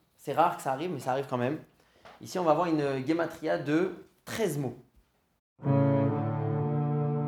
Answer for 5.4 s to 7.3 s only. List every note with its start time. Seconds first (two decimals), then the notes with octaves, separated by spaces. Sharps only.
5.62 A2 C#3
6.14 D3
6.66 A#2